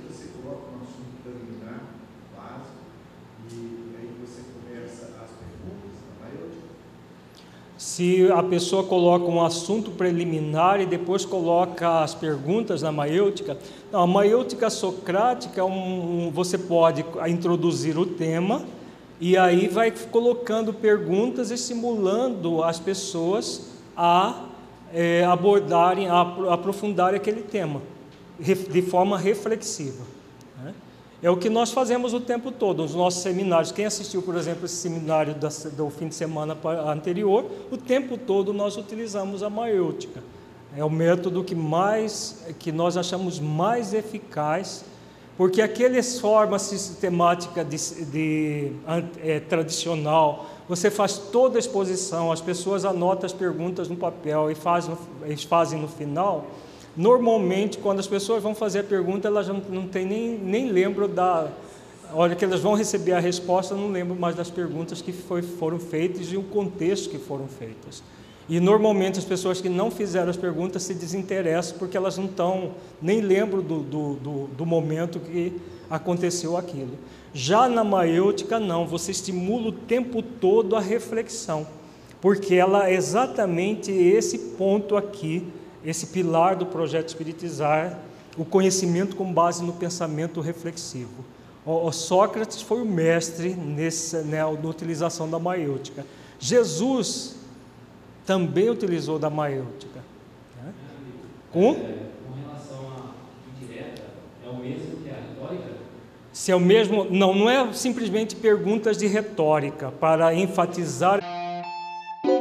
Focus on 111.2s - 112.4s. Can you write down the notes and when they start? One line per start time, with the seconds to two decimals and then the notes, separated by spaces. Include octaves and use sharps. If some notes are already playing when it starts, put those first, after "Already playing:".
111.21 F3
111.64 A5
112.24 B3 D4 F#4 C5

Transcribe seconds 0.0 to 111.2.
você coloca um assunto preliminar, básico, e aí você começa as perguntas na maêutica? Se a pessoa coloca um assunto preliminar e depois coloca as perguntas na maêutica, não, a maêutica socrática é um, você pode introduzir o tema e aí vai colocando perguntas, estimulando as pessoas a é, abordarem, a aprofundarem aquele tema de forma reflexiva. É o que nós fazemos o tempo todo, nos nossos seminários. Quem assistiu, por exemplo, esse seminário do fim de semana anterior, o tempo todo nós utilizamos a maêutica. É o método que mais, que nós achamos mais eficaz, porque aquelas formas sistemática de, de é, tradicional, você faz toda a exposição, as pessoas anotam as perguntas no papel e fazem, eles fazem no final Normalmente, quando as pessoas vão fazer a pergunta, elas não, não têm nem, nem lembro da. Olha, que elas vão receber a resposta, não lembro mais das perguntas que foi, foram feitas e o contexto que foram feitas. E normalmente as pessoas que não fizeram as perguntas se desinteressam porque elas não estão, nem lembram do, do, do, do momento que aconteceu aquilo. Já na maêutica, não, você estimula o tempo todo a reflexão, porque ela é exatamente esse ponto aqui esse pilar do projeto Espiritizar, o conhecimento com base no pensamento reflexivo. O, Sócrates foi o mestre nessa, né, na utilização da maêutica. Jesus também utilizou da maêutica. Né? Com? É, com relação à indireta, é o mesmo que a retórica? Se é o mesmo, não, não é simplesmente perguntas de retórica para enfatizar